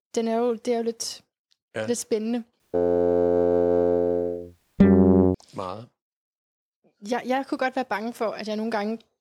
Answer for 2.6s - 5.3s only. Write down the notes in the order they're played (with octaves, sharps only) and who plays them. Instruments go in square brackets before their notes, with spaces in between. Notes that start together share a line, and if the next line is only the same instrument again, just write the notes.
[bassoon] F2
[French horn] F#2 [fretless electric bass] G3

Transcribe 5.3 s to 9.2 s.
Meget. Jeg, jeg kunne godt være bange for, at jeg nogle gange